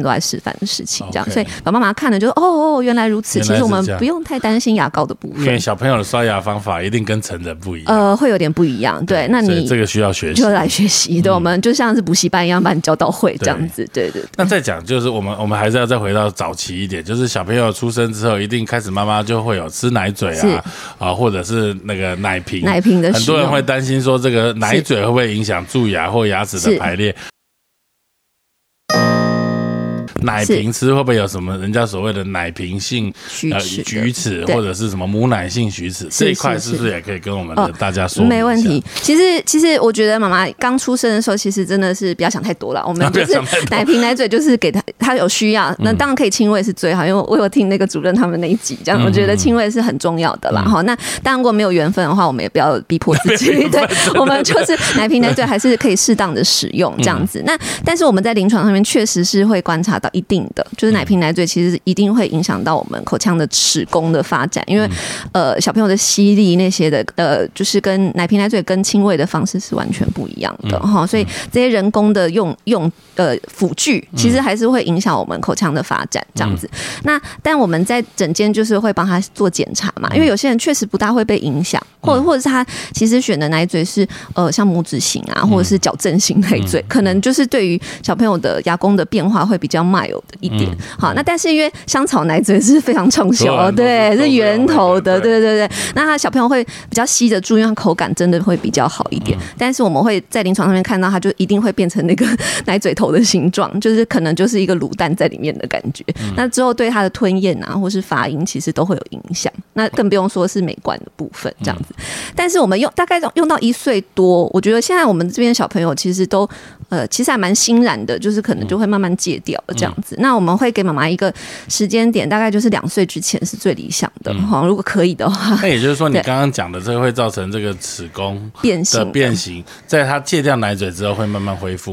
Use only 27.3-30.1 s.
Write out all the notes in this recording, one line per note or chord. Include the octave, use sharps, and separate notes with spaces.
A#1 D#5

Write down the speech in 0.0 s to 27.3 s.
都在示范的事情，这样，所以爸爸妈妈看了就哦哦，原来如此。其实我们不用太担心牙膏的部分，因为小朋友的刷牙方法一定跟成人不一样，呃，会有点不一样。对，那你这个需要学习，就来学习。对，我们就像是补习班一样，把你教到会这样子。对对。那再讲，就是我们我们还是要再回到早期一点，就是小朋友出生之后，一定开始妈妈就会有吃奶嘴啊啊，或者是那个奶瓶，奶瓶的很多人会担心说，这个奶嘴会不会影响蛀牙或牙齿的排列？